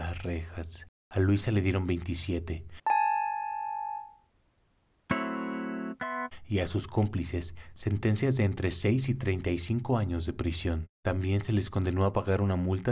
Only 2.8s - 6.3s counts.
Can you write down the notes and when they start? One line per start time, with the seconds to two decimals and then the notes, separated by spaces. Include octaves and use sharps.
2.86 G#5 A5
5.11 F#3 A3 C4 E4 C#5
6.01 B3 E5 C6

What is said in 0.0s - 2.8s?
las rejas. A Luisa le dieron 27